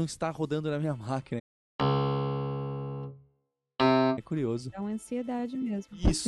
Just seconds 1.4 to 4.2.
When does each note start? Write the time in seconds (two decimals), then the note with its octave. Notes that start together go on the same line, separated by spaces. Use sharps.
1.80 C#2
3.80 C3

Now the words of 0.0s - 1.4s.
não estar rodando na minha máquina.